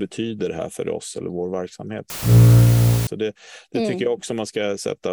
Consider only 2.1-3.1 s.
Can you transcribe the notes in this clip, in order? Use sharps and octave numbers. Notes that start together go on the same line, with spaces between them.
A#1